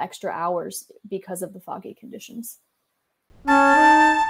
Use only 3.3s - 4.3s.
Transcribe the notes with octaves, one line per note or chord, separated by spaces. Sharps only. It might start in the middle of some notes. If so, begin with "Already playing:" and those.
C#4 A5
D#4